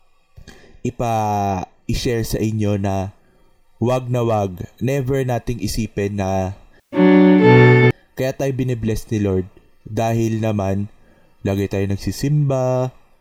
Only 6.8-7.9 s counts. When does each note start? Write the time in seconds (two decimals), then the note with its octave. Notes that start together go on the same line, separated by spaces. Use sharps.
6.94 F#3 D4
7.41 B2 A4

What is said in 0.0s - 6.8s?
ipa i-share sa inyo na wag na wag, never nating isipin na